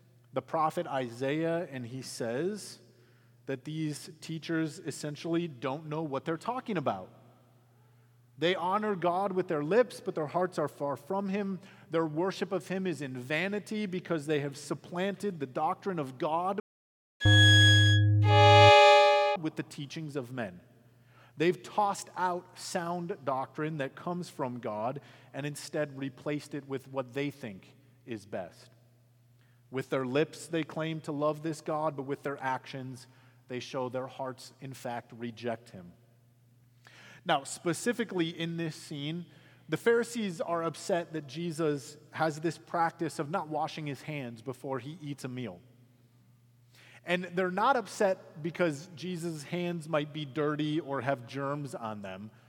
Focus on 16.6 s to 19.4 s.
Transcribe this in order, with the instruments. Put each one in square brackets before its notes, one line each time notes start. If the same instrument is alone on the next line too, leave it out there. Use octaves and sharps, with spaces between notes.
[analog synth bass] G#2 [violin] G#6
[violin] G#4 D5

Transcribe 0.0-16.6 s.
the prophet Isaiah, and he says that these teachers essentially don't know what they're talking about. They honor God with their lips, but their hearts are far from Him. Their worship of Him is in vanity because they have supplanted the doctrine of God